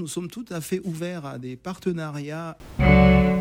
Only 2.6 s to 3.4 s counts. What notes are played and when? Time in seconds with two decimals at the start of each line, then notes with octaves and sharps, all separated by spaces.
2.79 C#2 D3 F#3